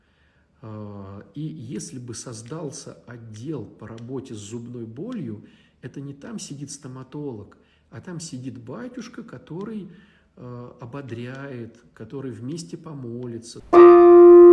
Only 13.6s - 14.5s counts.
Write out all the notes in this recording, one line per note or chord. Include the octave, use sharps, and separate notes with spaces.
F4 D6 D#6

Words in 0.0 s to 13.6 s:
А, и если бы создался отдел по работе с зубной болью, это не там сидит стоматолог, а там сидит батюшка, который Э, ободряет, который вместе помолится